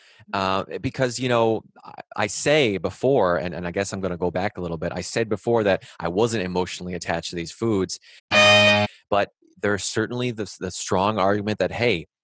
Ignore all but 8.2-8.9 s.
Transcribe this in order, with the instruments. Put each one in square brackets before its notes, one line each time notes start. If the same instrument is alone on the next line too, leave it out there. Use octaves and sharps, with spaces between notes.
[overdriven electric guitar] G#2 [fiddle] D#5